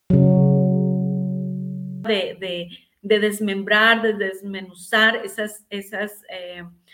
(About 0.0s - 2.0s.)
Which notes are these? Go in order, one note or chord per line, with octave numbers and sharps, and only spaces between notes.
C#3 F#3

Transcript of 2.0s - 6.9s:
De, desmembrar, de desmenuzar esas, esas eh,